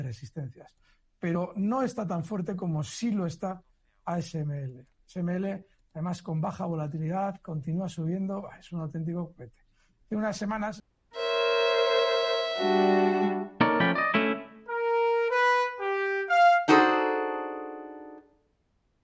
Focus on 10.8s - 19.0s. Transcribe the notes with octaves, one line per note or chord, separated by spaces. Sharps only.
A#4 C5 C#5 E5
G3 D4 F#4
A#3 D#4 A4 A#4 C#5 D5
F3 A3 C#4 D5 G5 B5
D5 D#5
D2 A3 C#4 E4
A#4
B4
G4
F5
D4 D#4 F#4 G#4 A4 C5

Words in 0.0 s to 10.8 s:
resistencias pero no está tan fuerte como sí lo está ASML. ASML, además con baja volatilidad, continúa subiendo, es un auténtico cohete. Hace unas semanas